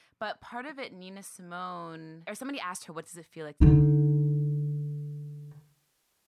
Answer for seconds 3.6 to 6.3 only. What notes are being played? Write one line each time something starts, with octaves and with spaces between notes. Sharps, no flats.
D3 D#4